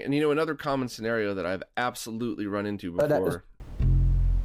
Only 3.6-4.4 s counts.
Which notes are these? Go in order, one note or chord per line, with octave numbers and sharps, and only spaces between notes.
F1 C3